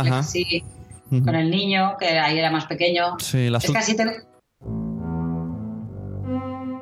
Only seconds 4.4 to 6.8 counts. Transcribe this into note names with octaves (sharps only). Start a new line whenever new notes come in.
A1
E2
A2
G1
C4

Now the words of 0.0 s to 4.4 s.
reflex, sí, con el niño, que ahí era más pequeño. Sí, las, es casi te-